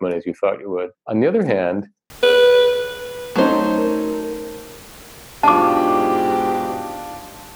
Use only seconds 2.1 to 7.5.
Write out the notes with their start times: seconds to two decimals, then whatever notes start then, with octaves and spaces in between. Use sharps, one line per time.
2.23 B4
3.36 F#3 A3 C#4 D#4 C5
3.78 A#4
5.43 G#2 B2 D4 F4 G4 A5 D6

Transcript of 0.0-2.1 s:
money as you thought you would. On the other hand,